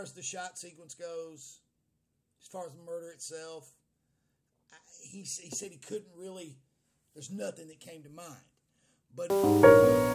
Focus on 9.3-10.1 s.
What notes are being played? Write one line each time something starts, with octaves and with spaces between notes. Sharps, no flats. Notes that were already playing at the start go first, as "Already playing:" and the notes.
Already playing: G3
G#2
A#1 A#4 C#5
B3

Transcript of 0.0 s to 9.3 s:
as the shot sequence goes, as far as the murder itself, I, he he said he couldn't really. There's nothing that came to mind, but